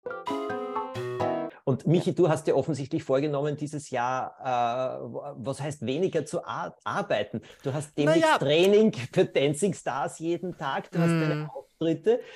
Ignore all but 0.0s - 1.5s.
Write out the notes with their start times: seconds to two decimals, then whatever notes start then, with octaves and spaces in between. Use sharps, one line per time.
0.06 F2 G4 B4 F6
0.27 C4 C#4 E4 F4 G#4 B5
0.50 B3 C4 G6
0.76 A5 C#6 E6
0.95 B2 F#4
1.20 D#3 B3 C#4 E4 D#5 G#5 B5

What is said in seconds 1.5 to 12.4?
Und Michi, du hast ja offensichtlich vorgenommen, dieses Jahr, äh, was heißt weniger zu ar arbeiten? Du hast demnächst naja. Training für Dancing Stars jeden Tag, du mm. hast deine hm. Auftritte,